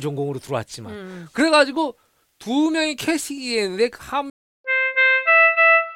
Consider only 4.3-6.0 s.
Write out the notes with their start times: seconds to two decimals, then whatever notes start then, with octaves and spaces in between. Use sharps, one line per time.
4.67 C5
4.97 C5
5.27 E5
5.57 E5